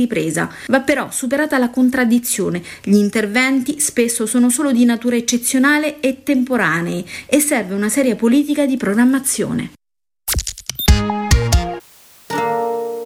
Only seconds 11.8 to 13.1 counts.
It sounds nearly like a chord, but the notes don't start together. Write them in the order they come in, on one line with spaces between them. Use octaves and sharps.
A#4 D4 A4 A#3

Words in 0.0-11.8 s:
ripresa. Va però superata la contraddizione. Gli interventi spesso sono solo di natura eccezionale e temporanei e serve una seria politica di programmazione.